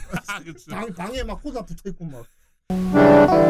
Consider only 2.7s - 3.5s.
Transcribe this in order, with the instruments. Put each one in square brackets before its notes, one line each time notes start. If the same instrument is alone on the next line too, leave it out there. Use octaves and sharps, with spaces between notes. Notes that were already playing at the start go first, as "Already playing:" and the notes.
Already playing: [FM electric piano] F#3 F#4
[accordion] C#3 E3 G3 D4
[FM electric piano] F#4
[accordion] D3 G3 [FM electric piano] E3 E4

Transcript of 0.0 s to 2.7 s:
아. 방, 방에 막 호다 붙어 있고 막